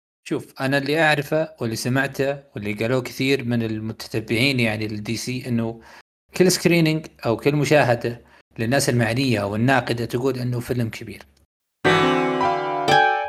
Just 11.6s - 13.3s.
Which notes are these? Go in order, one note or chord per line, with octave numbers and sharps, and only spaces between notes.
G#1 D3 E3 F#4 G6 B6
C4
F5 G5 B5
A4 D5 G5 G#5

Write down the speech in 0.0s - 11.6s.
شوف أنا اللي أعرفه واللي سمعته واللي قالوه كثير من المتتبعين يعني لل DC إنه كل screening أو كل مشاهدة للناس المعنية أو الناقدة تقول إنه فيلم كبير.